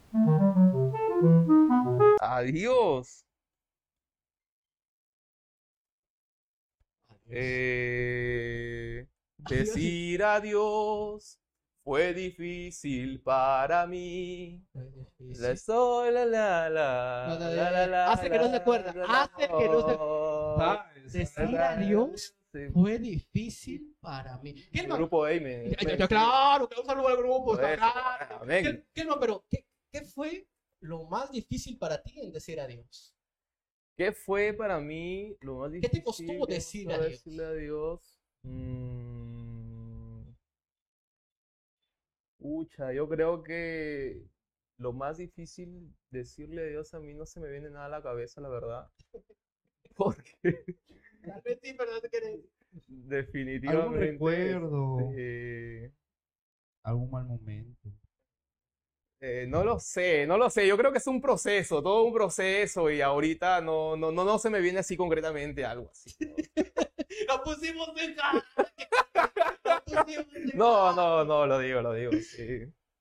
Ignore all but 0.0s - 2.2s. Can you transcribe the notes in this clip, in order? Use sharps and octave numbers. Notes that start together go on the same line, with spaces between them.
A3
D#3
G3
F#3
C3
A4
F4
E3
D#4
B3
B2
G#4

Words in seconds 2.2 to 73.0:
Adiós. Eh, decir adiós fue difícil para mí. La estoy, la, la, la, la, la, la, hace que no se acuerda, hace que no se- la, Decir adiós fue difícil para mí. El grupo Amen. claro, que un saludo al grupo. Kel- Kelman, pero ¿qué, ¿qué fue lo más difícil para ti en decir adiós? ¿Qué fue para mí lo más ¿Qué difícil? te costó para adiós? decirle adiós? Mm. Pucha, yo creo que lo más difícil decirle adiós a mí no se me viene nada a la cabeza, la verdad. Porque Tal vez sí, pero no te quieres. ¿Algún definitivamente recuerdo? eh, ¿Algún mal momento? eh, no lo sé, no lo sé. Yo creo que es un proceso, todo un proceso y ahorita no, no, no, no se me viene así concretamente algo así. Lo pusimos en No, no, no, lo digo, lo digo, sí.